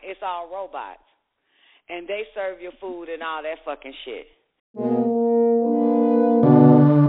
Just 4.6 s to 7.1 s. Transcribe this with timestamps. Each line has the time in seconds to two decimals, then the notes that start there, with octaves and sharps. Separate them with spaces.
4.77 B2 G#3 A#3
5.11 A#4
5.61 G#3 D4 B4
6.43 B2 D3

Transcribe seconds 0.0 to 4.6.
it's all robots, and they serve your food and all that fucking shit.